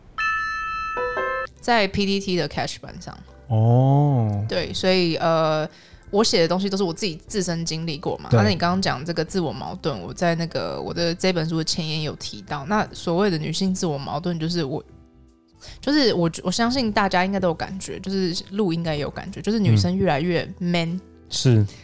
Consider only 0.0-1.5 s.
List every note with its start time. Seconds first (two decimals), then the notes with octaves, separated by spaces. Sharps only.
0.18 E6 A6 E7
0.97 B4
1.17 C5